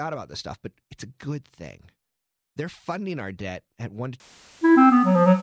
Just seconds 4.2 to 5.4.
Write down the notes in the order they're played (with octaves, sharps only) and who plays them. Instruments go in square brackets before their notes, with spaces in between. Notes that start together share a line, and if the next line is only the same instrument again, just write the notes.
[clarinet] E4
C4
B3
F#3
F3
F#3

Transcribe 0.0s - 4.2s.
out about this stuff, but it's a good thing. They're funding our debt at 1%